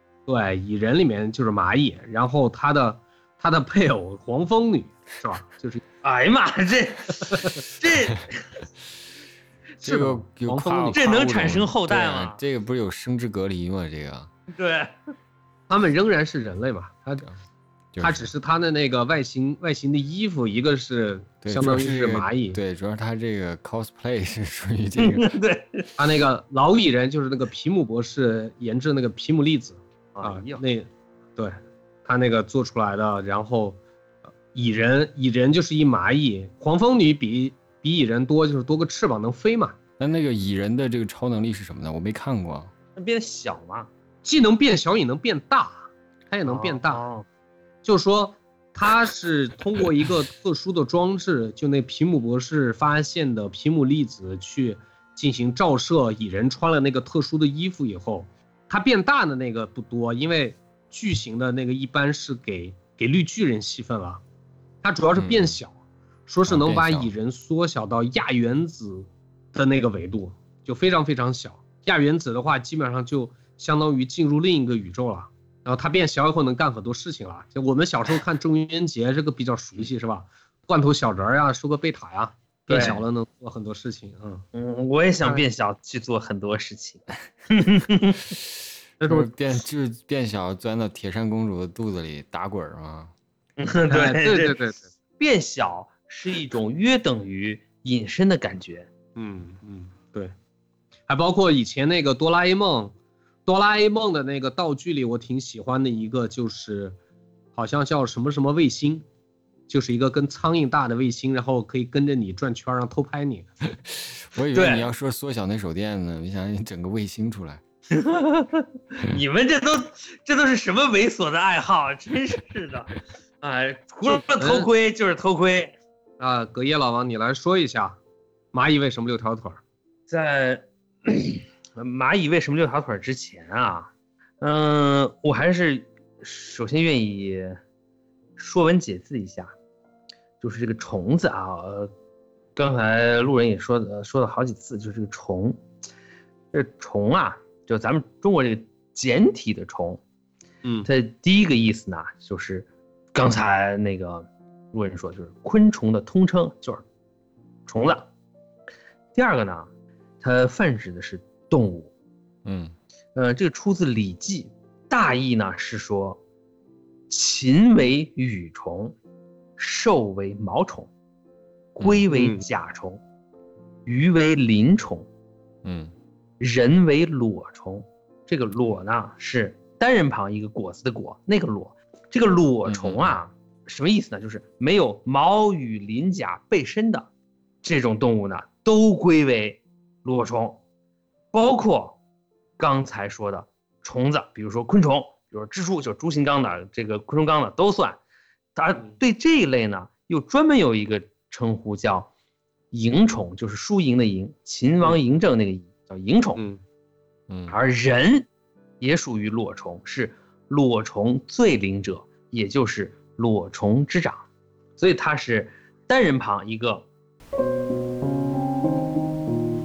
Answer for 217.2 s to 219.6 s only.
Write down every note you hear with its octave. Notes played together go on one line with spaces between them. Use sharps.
C#5
B2 C5
B2
C#3
C4
D#3 C5
D#3
A#2